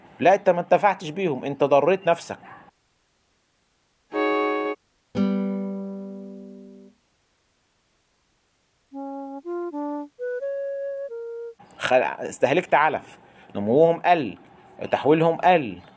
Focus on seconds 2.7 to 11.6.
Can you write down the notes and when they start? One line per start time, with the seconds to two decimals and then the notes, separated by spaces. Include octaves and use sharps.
4.12 D#4 F#4 G#4 C#5
5.15 G3 B3
8.92 C#4
9.44 F4
9.72 D4
10.19 B4
10.41 C#5
11.10 A#4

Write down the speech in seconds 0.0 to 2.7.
لا أنت ما انتفعتش بيهم أنت ضريت نفسك.